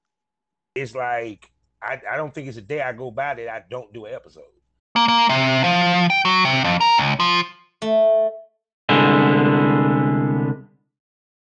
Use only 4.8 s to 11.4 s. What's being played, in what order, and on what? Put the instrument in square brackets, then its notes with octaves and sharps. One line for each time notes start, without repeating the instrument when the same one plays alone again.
[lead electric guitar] A#3
A#3
C3
F3
G5
F#3
C3
F2
A#4
C#2
F3
[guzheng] A3
[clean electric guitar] C2 D3 G#3 B3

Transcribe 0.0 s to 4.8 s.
It's like I, I don't think it's a day I go by that I don't do an episode